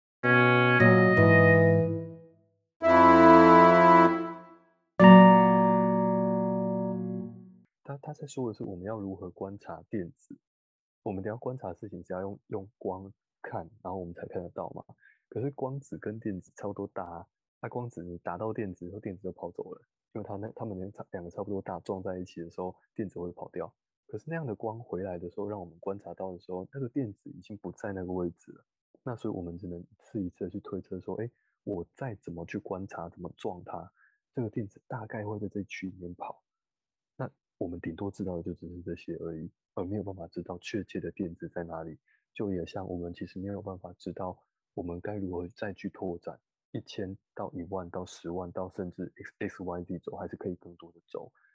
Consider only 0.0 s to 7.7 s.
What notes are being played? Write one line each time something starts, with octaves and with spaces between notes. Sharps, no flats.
B2 C#4
A#2 F#3 D#5
G#2 E3
F2 E4
A#2 F#3 D5 A#5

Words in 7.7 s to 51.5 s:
他他在说的是我们要如何观察电子，我们得要观察事情是要用用光看，然后我们才看得到嘛。可是光子跟电子差不多大，那光子你打到电子，然后电子就跑走了，因为它那它们两两个差不多大，撞在一起的时候，电子会跑掉。可是那样的光回来的时候，让我们观察到的时候，那个电子已经不在那个位置了。那所以我们只能一次一次的去推测说，哎，我再怎么去观察，怎么撞它，这个电子大概会在这区里面跑。那我们顶多知道的就只是这些而已，而没有办法知道确切的电子在哪里。就也像我们其实没有办法知道我们该如何再去拓展 一千到一万到十万到甚至 x x y z 轴，还是可以更多的轴，